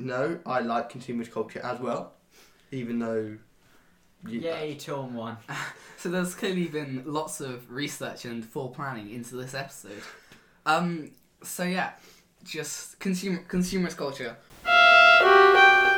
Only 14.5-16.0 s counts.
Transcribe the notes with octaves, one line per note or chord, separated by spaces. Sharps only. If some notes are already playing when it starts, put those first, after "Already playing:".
E5 F5
F#4 G4
G5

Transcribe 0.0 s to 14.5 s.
no. I like consumerist culture as well, even though. you- Yay, two on one. So there's clearly been lots of research and full planning into this episode. Um, so yeah, just consumer consumerist culture.